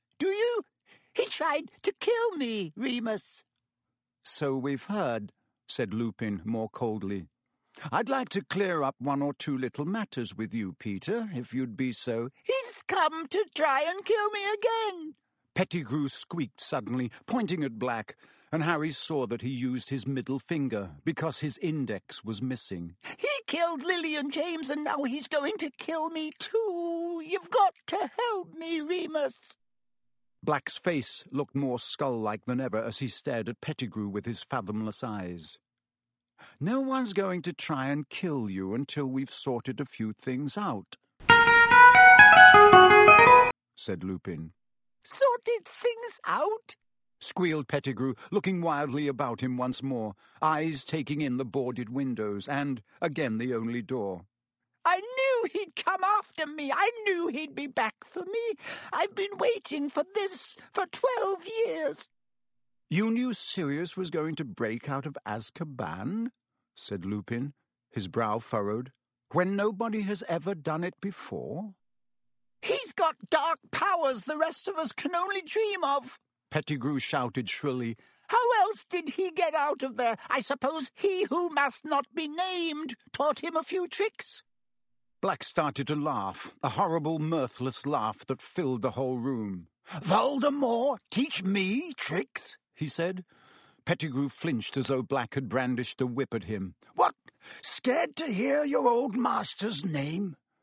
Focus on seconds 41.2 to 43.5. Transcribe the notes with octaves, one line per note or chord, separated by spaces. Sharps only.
A#4
A#4
B4
F#5
G#5
E5
F#5
G#4
F#4
G#4
D#5
A#4
B4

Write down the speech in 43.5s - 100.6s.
said Lupin. Sorted things out? squealed Pettigrew, looking wildly about him once more, eyes taking in the boarded windows and, again, the only door. I knew he'd come after me. I knew he'd be back for me. I've been waiting for this for twelve years. You knew Sirius was going to break out of Azkaban? said Lupin, his brow furrowed, when nobody has ever done it before? He's got dark powers the rest of us can only dream of, Pettigrew shouted shrilly. How else did he get out of there? I suppose he who must not be named taught him a few tricks. Black started to laugh, a horrible, mirthless laugh that filled the whole room. Voldemort teach me tricks? he said. Pettigrew flinched as though Black had brandished a whip at him. What? Scared to hear your old master's name?